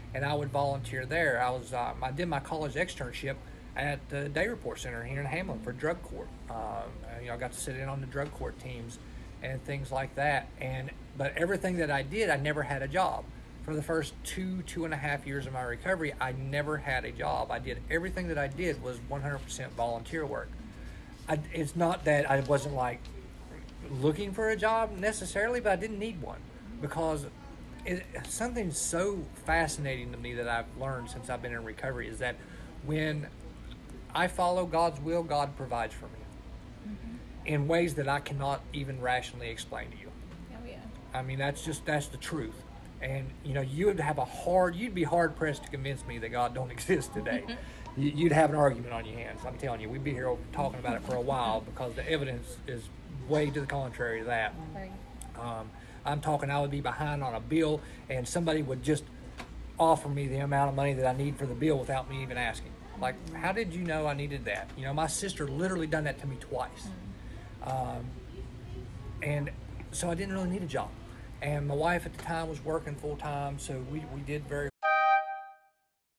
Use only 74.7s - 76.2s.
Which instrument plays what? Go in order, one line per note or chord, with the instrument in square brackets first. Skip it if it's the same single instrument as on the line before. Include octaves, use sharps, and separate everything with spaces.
[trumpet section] D#5 G5